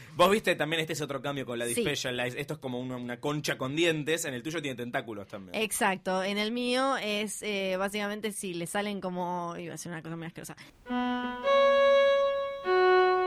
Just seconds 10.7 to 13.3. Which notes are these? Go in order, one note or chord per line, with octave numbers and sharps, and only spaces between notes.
B3
C#5
F#4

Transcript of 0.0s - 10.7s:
Vos viste también este es otro cambio con la Sí. Dispecialized, esto es como una, una concha con dientes, en el tuyo tiene tentáculos también. Exacto, en el mío es eh, básicamente si le salen como iba a ser una cosa muy asquerosa.